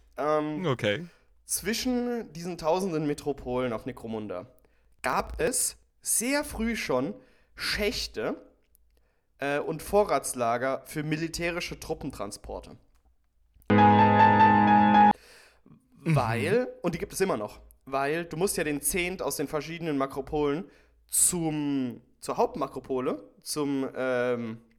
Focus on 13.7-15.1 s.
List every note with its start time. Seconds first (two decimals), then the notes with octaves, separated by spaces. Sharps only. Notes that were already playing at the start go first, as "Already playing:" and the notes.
Already playing: G#2 G#3 B3
13.78 G#5
13.99 A5
14.19 A5
14.40 A5
14.67 G#5
14.94 G#5